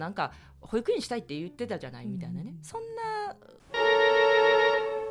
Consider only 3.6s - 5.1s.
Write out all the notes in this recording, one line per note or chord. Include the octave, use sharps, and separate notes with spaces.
A4 A#4 C#5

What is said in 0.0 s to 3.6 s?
なんか保育園したいって言ってたじゃない？みたいなね、うん、そんな